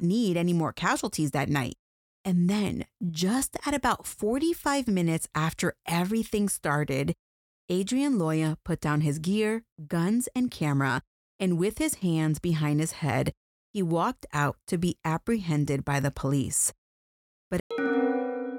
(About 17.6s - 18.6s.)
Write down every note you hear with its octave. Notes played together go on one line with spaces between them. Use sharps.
A#4
C#4
C4
B4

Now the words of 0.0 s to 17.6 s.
need any more casualties that night. And then, just at about 45 minutes after everything started, Adrian Loya put down his gear, guns, and camera, and with his hands behind his head, he walked out to be apprehended by the police. But